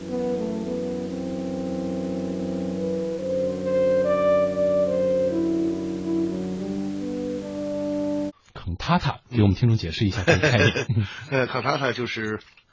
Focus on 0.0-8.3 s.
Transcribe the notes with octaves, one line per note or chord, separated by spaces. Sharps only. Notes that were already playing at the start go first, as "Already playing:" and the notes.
Already playing: F#2 E3
B3
A3
B3
C4
C4
B4
F#2 D3 C5
C5
D5
D5
C5
E4
E4
E4
F#3
G2 D3 G3
B3
D4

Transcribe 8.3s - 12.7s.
cantata 给我们听众解释一下这个概念。呃，cantata 就是